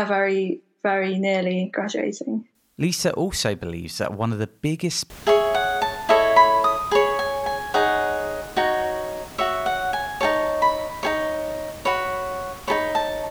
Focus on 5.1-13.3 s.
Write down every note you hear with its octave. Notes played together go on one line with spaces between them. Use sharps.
G#4 C#5 E5
F#5
A5
E4 A4 C#5 D#5
B5
D#6
G#4 C#5 B5
G#5
G#5
D#4 G#4 C#5 F#5
D#4 F#4 C#5
F#4 C#5 E5
F#5
G#5
D#4 G#4 C#5 A5
B5
D#4 G#4 C#5
F#4 C#5 B5
D#4 A4 C#5 B5
A5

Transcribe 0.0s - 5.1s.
very very nearly graduating. Lisa also believes that one of the biggest